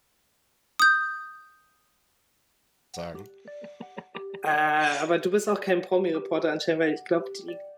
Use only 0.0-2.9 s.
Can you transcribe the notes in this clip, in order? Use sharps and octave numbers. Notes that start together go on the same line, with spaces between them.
D#6 G6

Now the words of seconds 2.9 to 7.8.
sagen. Äh, aber du bist auch kein Promi-Reporter anscheinend, weil ich glaube, die